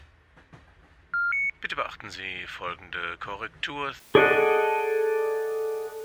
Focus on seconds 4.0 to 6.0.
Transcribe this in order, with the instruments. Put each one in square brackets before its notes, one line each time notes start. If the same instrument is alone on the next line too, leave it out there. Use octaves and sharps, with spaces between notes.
[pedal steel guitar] G#4 A4 D5 D#5 F#5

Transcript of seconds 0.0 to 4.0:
Bitte beachten Sie folgende Korrektur.